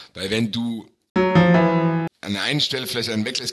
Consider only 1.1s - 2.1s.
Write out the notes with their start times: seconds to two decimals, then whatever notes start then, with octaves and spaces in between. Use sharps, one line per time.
1.16 F#3
1.35 F3
1.54 E3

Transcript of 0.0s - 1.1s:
Weil wenn du